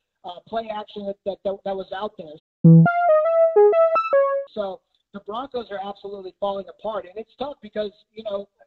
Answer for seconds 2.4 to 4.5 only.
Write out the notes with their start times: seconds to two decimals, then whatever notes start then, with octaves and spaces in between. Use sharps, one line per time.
2.64 E3
2.86 F5
3.09 D#5
3.25 E5
3.56 G#4
3.72 E5
3.95 E6
4.13 C#5